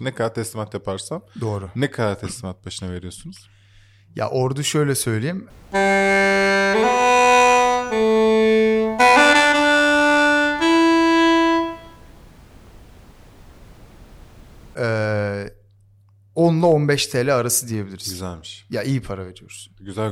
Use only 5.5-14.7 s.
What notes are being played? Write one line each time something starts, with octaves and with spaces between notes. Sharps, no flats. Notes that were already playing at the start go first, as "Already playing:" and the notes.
G3
A3
B3
A3
B3
D4
D4
D4
E4